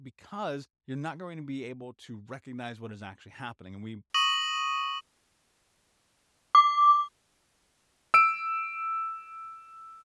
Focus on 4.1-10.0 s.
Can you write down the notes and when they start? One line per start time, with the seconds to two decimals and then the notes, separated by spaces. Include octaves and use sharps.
4.14 C#6 D#6 A#6 D#7 F#7
6.55 D6
8.14 E6 D7